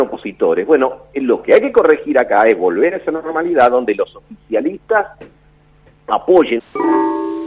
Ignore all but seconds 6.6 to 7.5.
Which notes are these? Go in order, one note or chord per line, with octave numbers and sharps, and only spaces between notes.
E4 F4 G4 G#4 D5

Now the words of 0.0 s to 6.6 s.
opositores. Bueno, lo que hay que corregir acá es volver a esa normalidad donde los oficialistas apoyen